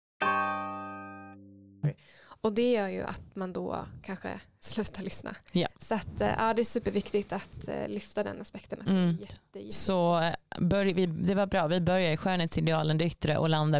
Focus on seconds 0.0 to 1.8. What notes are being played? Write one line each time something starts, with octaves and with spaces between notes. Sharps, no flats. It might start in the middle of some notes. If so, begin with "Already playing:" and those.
G2 C5 C#5 D#5 G5 A5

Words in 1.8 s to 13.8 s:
Mm. Och det gör ju att man då kanske slutar lyssna. Ja. Så att, eh, ja, det är superviktigt att eh, lyfta den aspekten. Mm. jätte. Så eh, börj, vi, det var bra, vi börjar i skönhetsidealen det yttre och landar